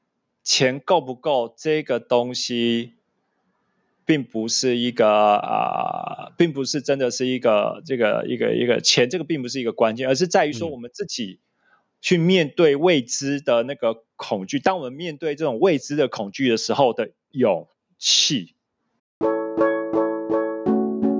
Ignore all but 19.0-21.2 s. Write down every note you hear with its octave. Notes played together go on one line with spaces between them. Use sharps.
E4 A4 C#5
E4 A4 C#5
E4 A4 C#5
E4 A4 C#5
A3 C#4 F#4
A3 C#4 F#4